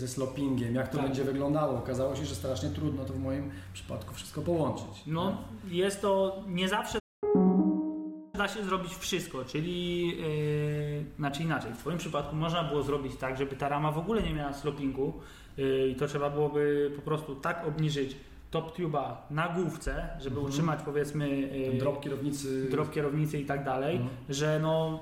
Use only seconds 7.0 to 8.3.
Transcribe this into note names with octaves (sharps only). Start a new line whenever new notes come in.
G#4
F#3
G3
D#4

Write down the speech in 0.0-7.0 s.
ze slopingiem, jak to tak. będzie wyglądało. Okazało się, że strasznie trudno to w moim przypadku wszystko połączyć. No, jest to, nie zawsze